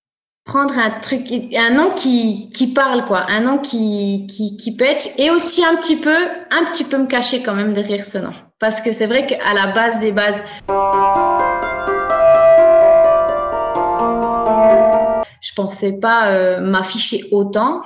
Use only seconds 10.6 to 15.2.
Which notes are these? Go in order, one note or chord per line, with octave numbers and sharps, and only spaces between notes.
G3
G3
F4
C5
F5
G4
E5
E5
F4
G3
D5
D5
A#4
F3
A#3
A#3
A3
G4
A#4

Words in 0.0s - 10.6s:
prendre un truc, un nom qui, qui parle, quoi, un nom qui, qui, qui pêche et aussi un petit peu, un petit peu me cacher quand même derrière ce nom. Parce que c'est vrai qu'à la base des bases,